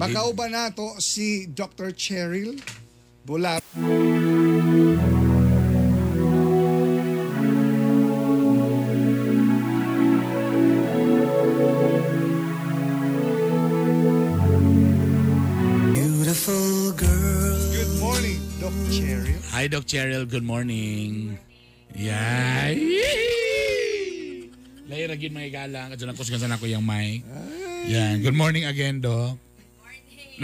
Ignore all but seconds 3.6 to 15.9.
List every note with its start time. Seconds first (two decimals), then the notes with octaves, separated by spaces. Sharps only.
3.72 E3 B3 E4 A4
4.89 E2 B2 F#3
6.07 E3 B3 F#4
7.23 C#3 A3 C#4
8.42 B2 A3 C#4
9.58 B2 F#3 A3 C#4 E4
10.76 C#3 E3 B3 A4 C#5
11.93 C#3 E3 C#4
13.11 E3 B3 A4
14.28 F#2 C#3 A3
15.46 A2 F#3 B3 F#4